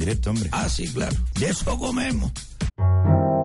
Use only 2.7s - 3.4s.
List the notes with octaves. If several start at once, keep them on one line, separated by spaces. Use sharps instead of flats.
F#2
D#3 G3 C4 E4